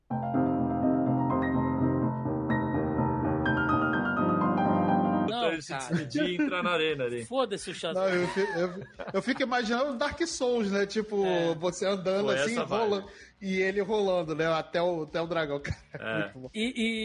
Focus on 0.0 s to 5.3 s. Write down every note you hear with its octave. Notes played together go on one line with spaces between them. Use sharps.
F1 G5
F5
F2 C3 D#3 C4 F5
F5
F1
F5
F2 C3 D#3 C4 D#5
F5
F1 F5
A#5
F2 C3 D#3 C4 C6
A#6
F1
F2 C3 D#3 C4
F1
D#2 D#3
F1 A#6
D#2 D#3
F1
D#2 D#3
F1 G6
F6
D#2 D#3 D#6
F6
G1 G6
F6
G2 F3 D#4 D#6
D#6
G1 C6
G5
G2 F3 D#4
F5
G1 G5
F5
D#4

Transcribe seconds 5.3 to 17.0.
não, pra ele cara. se despedir e entrar na arena ali. Foda-se o Shazam. Não, eu, eu, eu, fico imaginando Dark Souls, né? Tipo, é. você andando foi assim, rolando. E ele rolando, né? Até o, até o dragão. É. E,